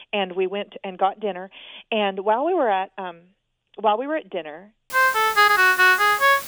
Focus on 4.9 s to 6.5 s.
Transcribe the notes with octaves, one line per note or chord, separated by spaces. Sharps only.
C5
A4
G#4
G#4
F#4
F#4
G#4
C#5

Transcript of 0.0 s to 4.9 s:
and we went and got dinner and while we were at um while we were at dinner